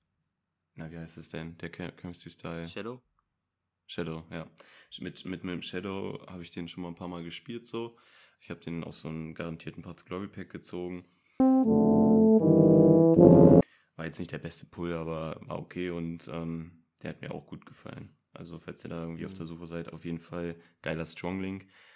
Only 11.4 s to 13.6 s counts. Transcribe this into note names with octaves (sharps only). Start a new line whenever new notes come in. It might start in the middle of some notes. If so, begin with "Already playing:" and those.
Already playing: C4
F#1 F2 D3 A3
G1 G2 D#3 E3
G1 F2 C#3 E3 F3